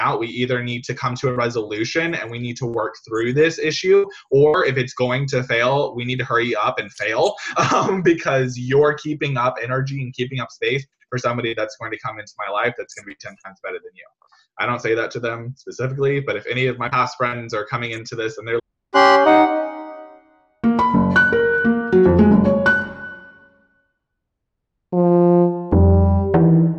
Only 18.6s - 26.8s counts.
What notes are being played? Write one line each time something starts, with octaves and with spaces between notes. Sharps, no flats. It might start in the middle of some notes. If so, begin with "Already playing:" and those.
C#4 G4 C6 F#6
D#4 F#5
A#3
B5
F#1
F#6
A#4
A#3
F#3
F2
G#3
F#1
C#5
F#6
F3
F2 G3
D#3 E3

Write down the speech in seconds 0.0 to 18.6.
out. We either need to come to a resolution and we need to work through this issue, or if it's going to fail, we need to hurry up and fail um, because you're keeping up energy and keeping up space for somebody that's going to come into my life that's going to be 10 times better than you. I don't say that to them specifically, but if any of my past friends are coming into this and they're